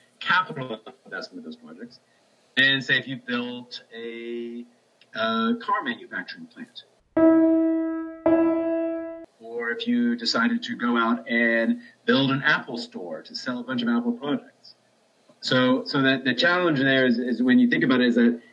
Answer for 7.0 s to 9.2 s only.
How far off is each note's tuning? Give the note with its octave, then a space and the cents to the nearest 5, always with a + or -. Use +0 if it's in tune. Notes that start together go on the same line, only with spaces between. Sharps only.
E4 -25
E4 +0